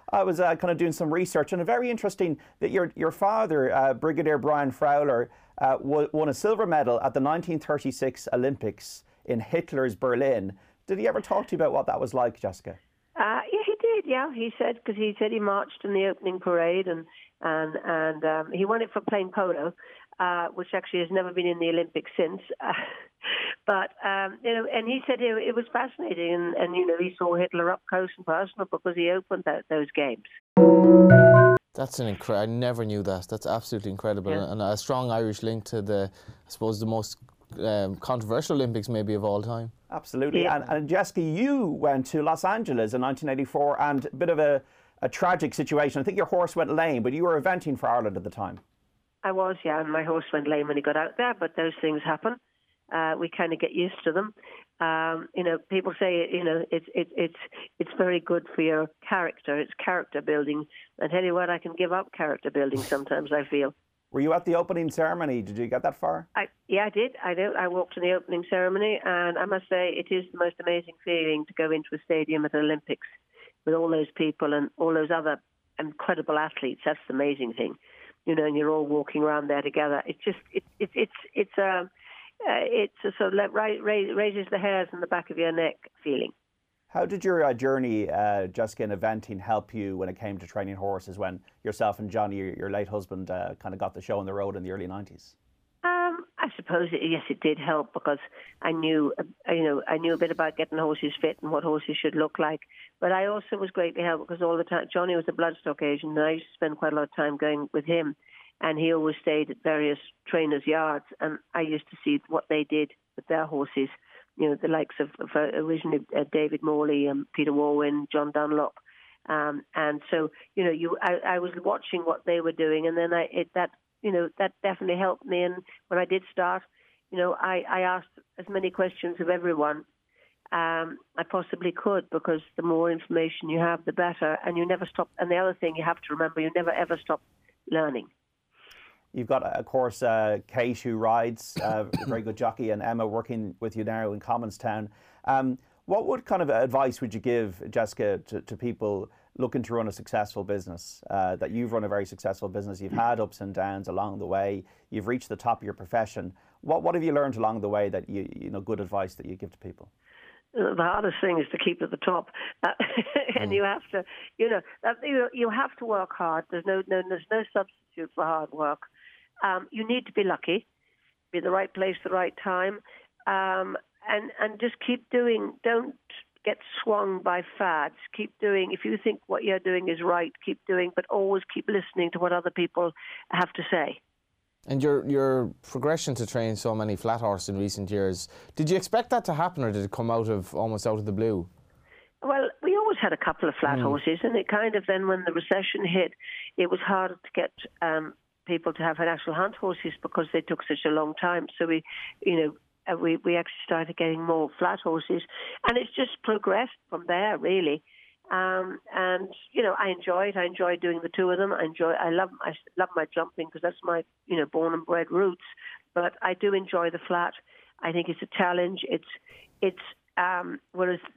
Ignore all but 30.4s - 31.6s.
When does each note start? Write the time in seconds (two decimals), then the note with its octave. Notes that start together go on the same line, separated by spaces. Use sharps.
30.57 F#3 E4 F4 B4
30.84 E4 F4
31.10 B2 E5 F#6
31.34 C6 F#6 G6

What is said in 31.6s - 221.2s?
That's an incredible. I never knew that. That's absolutely incredible, Yeah. and a strong Irish link to the, I suppose, the most um, controversial Olympics maybe of all time. Absolutely. Yeah. And, and Jessica, you went to Los Angeles in 1984, and a bit of a, a tragic situation. I think your horse went lame, but you were eventing for Ireland at the time. I was, yeah, and my horse went lame when he got out there, but those things happen. Uh, we kind of get used to them. Um, you know, people say, you know, it's it, it's it's very good for your character. It's character building. I tell you what, I can give up character building sometimes. I feel. Were you at the opening ceremony? Did you get that far? I, yeah, I did. I did. I walked in the opening ceremony, and I must say, it is the most amazing feeling to go into a stadium at the Olympics with all those people and all those other incredible athletes. That's the amazing thing, you know. And you're all walking around there together. It's just, it, it, it's, it's a, uh, it's a sort of let, ra- ra- raises the hairs on the back of your neck feeling. How did your uh, journey, uh, Jessica, in eventing help you when it came to training horses when yourself and Johnny, your, your late husband, uh, kind of got the show on the road in the early 90s? Um, I suppose yes, it did help because I knew, uh, you know, I knew a bit about getting horses fit and what horses should look like. But I also was greatly helped because all the time Johnny was a bloodstock agent, and I used to spend quite a lot of time going with him, and he always stayed at various trainers' yards, and I used to see what they did with their horses. You know, the likes of, of uh, originally uh, David Morley and Peter Walwyn, John Dunlop. Um, and so, you know, you I, I was watching what they were doing, and then I it, that you know that definitely helped me. And when I did start, you know, I, I asked as many questions of everyone um, I possibly could because the more information you have, the better. And you never stop. And the other thing you have to remember, you never ever stop learning. You've got, of course, uh, Kate who rides, uh, a very good jockey, and Emma working with you now in Commonstown. Um, what would kind of advice would you give, Jessica, to, to people looking to run a successful business? Uh, that you've run a very successful business, you've had ups and downs along the way, you've reached the top of your profession. What what have you learned along the way that you you know good advice that you give to people? the hardest thing is to keep at the top, uh, and you have to, you know, you, you have to work hard. There's no, no, there's no substitute for hard work. Um, you need to be lucky. be the right place, the right time, um, and and just keep doing. Don't get swung by fads. Keep doing. If you think what you're doing is right, keep doing, but always keep listening to what other people have to say. And your your progression to train so many flat horses in recent years, did you expect that to happen, or did it come out of almost out of the blue? Well, we always had a couple of flat mm. horses, and it kind of then when the recession hit, it was harder to get um, people to have national hunt horses because they took such a long time. So we, you know, uh, we we actually started getting more flat horses, and it's just progressed from there really. Um, and you know, I enjoy it. I enjoy doing the two of them. I enjoy. I love. I love my jumping because that's my you know born and bred roots. But I do enjoy the flat. I think it's a challenge. It's it's um, whereas